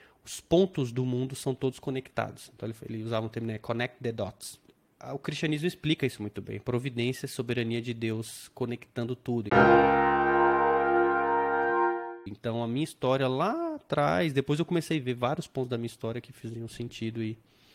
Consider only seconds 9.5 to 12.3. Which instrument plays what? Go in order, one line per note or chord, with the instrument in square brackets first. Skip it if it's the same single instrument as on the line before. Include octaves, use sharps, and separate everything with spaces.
[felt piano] C#2 [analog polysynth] F4 A#4 G5